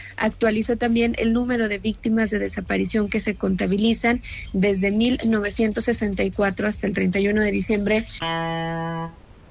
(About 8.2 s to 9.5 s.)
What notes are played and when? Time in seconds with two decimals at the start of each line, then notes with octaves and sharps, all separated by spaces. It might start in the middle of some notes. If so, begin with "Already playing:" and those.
8.22 E3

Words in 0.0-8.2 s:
actualizó también el número de víctimas de desaparición que se contabilizan desde 1964 hasta el 31 de diciembre